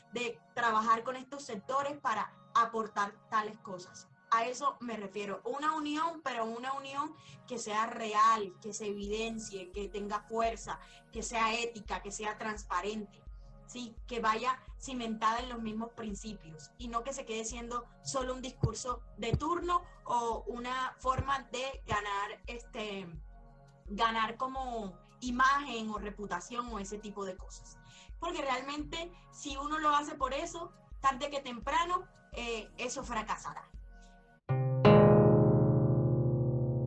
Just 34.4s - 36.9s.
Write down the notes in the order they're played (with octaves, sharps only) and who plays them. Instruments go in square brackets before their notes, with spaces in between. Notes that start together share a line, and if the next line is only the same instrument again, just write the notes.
[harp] C3
[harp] D#1 [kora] G#3